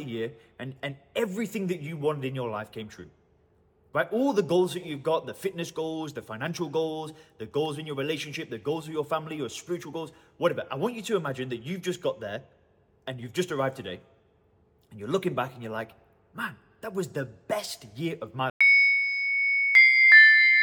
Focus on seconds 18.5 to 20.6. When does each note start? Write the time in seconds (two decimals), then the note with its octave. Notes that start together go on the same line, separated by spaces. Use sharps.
18.61 C#7
19.75 C7
20.12 A6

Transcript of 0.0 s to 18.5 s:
the year and, and everything that you wanted in your life came true. Right? All the goals that you've got, the fitness goals, the financial goals, the goals in your relationship, the goals of your family, your spiritual goals, whatever. I want you to imagine that you've just got there and you've just arrived today and you're looking back and you're like, man, that was the best year of my